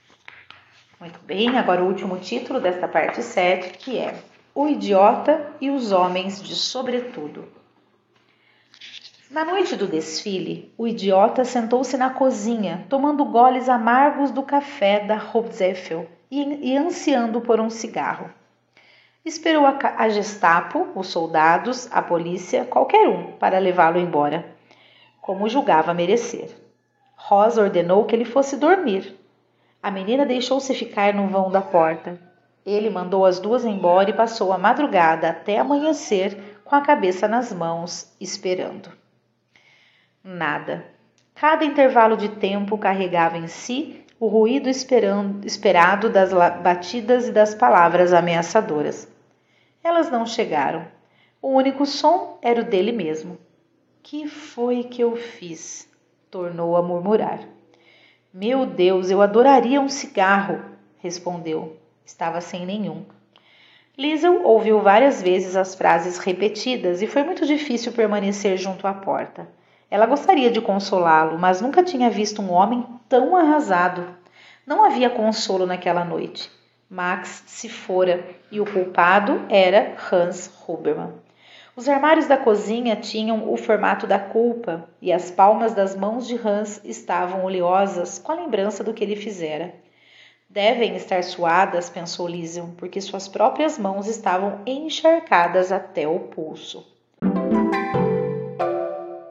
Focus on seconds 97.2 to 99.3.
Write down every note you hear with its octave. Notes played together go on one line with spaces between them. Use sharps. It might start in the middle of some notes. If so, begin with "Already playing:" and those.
F#3 G3 B3 D4 G4
E4 C5
A3 E4 G4 B5
G5 C6 A6 B6 D7
C#3 F3 F#3 G4 A4 B4
F4 C5 D5 E5 F#5 D6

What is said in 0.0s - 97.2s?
Muito bem, agora o último título desta parte 7, que é O Idiota e os Homens de Sobretudo. Na noite do desfile, o idiota sentou-se na cozinha, tomando goles amargos do café da Hobzeffel e, e ansiando por um cigarro. Esperou a, a Gestapo, os soldados, a polícia, qualquer um, para levá-lo embora, como julgava merecer. Rosa ordenou que ele fosse dormir. A menina deixou-se ficar no vão da porta. Ele mandou as duas embora e passou a madrugada até amanhecer com a cabeça nas mãos, esperando. Nada. Cada intervalo de tempo carregava em si o ruído esperado das batidas e das palavras ameaçadoras. Elas não chegaram. O único som era o dele mesmo. Que foi que eu fiz? tornou a murmurar. Meu Deus, eu adoraria um cigarro, respondeu. Estava sem nenhum. Liesel ouviu várias vezes as frases repetidas e foi muito difícil permanecer junto à porta. Ela gostaria de consolá-lo, mas nunca tinha visto um homem tão arrasado. Não havia consolo naquela noite. Max se fora e o culpado era Hans Hubermann. Os armários da cozinha tinham o formato da culpa e as palmas das mãos de Hans estavam oleosas com a lembrança do que ele fizera. Devem estar suadas, pensou Liesel, porque suas próprias mãos estavam encharcadas até o pulso.